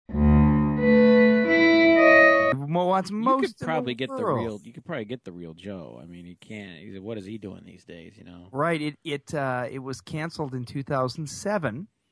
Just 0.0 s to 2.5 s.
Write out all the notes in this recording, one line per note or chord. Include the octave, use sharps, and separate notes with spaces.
D2
A3 B4
E4
C#5 D#5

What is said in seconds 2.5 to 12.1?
wants You most. could in the probably get the real. You could probably get the real Joe. I mean, he can't. he's- What is he doing these days? You know. Right. It it uh, it was canceled in 2007,